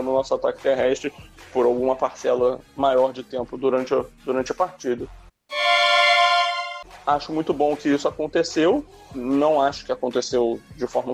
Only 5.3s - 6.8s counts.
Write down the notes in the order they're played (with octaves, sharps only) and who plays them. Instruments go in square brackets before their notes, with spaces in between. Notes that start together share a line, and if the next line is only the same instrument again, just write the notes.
[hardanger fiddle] D5 C#6 [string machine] F5 C6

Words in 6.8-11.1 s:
Acho muito bom que isso aconteceu. Não acho que aconteceu de forma